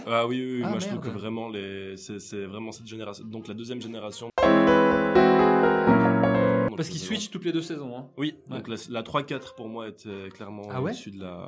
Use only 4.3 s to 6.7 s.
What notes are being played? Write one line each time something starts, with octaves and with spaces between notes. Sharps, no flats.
C5
E3 G#3 C4 E4 C#5
B4
B4
E3 G#3 C4 E4 F#4
G#4
A#4
A#2 F#3 A#3 C#4 E4 A#4
C#5
C#5
C5
B4